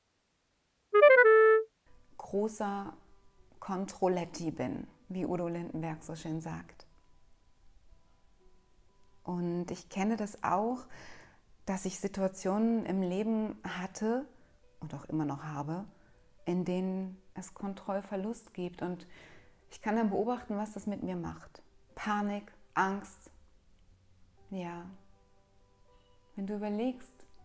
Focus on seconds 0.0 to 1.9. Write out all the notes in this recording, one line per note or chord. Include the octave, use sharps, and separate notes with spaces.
G#4
D5
C5
B4
A4